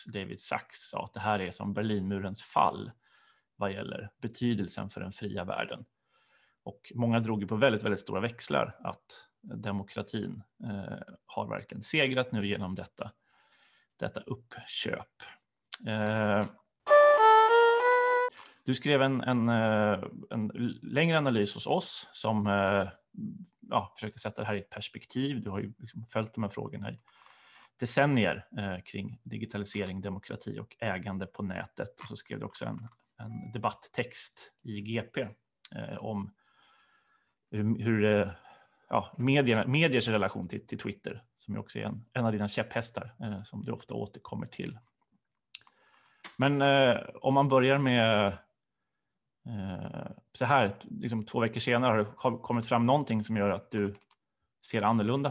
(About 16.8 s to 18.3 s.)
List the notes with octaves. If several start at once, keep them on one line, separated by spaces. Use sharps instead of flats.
D5
A4
A#4
B4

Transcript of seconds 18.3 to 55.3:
du skrev en, en, eh, en, längre analys hos oss som eh, ja, försökte sätta det här i ett perspektiv. Du har ju liksom följt de här frågorna i decennier eh, kring digitalisering, demokrati och ägande på nätet. Och så skrev du också en, en debatttext i GP eh, om hur, hur eh, ja, medierna, mediers relation till, till Twitter, som ju också är en, en av dina käpphästar eh, som du ofta återkommer till. Men eh, om man börjar med Eh, så här, liksom två veckor senare, har det kommit fram någonting som gör att du ser annorlunda